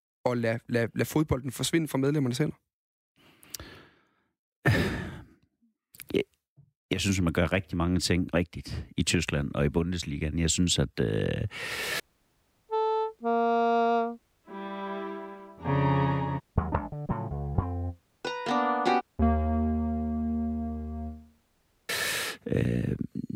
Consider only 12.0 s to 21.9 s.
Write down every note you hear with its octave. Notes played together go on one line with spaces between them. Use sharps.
A4
A#3
G3 E4
F2 C#3 D4 G#4 A#5
D#2 F#3 G#3
A1 F3 G#3 D4
D3
A2 C#3 F3 F#3
C#2
F2 G#3 C4
B4 A#5
A#3 B3 D4
B3 C#4 F#4 G4
D#2 A#3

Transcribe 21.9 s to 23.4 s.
øh,